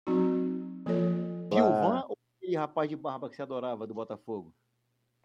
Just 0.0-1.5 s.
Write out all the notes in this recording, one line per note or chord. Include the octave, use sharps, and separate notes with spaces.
F#3 C4 D#4 F#4
F3 A#3 F4 A4 C#5